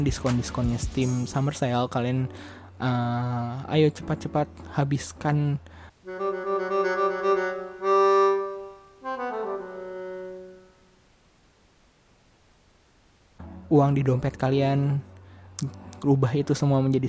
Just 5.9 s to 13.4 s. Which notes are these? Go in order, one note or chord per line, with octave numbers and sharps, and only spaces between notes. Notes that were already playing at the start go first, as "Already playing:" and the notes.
F#3
G3
F#3
G3
F#3
G3
F#3
G3
F#3
G3
F#3
G3
C4
B3
A3
G3
F#3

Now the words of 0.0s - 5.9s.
diskon diskonnya Steam Summer Sale kalian uh, ayo cepat-cepat habiskan